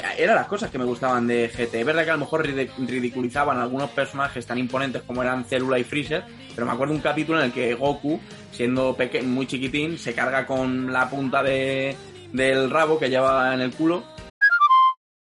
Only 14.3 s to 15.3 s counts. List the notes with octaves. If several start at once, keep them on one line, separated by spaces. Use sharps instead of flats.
G#6
F6
D6
C6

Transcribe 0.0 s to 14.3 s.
eran las cosas que me gustaban de GT. Es verdad que a lo mejor ridiculizaban algunos personajes tan imponentes como eran Célula y Freezer, pero me acuerdo un capítulo en el que Goku, siendo peque muy chiquitín, se carga con la punta de, del rabo que lleva en el culo.